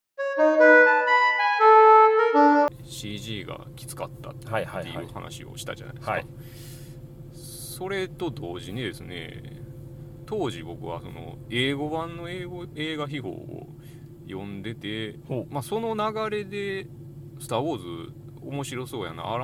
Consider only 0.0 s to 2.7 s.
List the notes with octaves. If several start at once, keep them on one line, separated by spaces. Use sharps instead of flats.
C#5
D#4
B4
A5
B5
G#5
A4
A#4
D4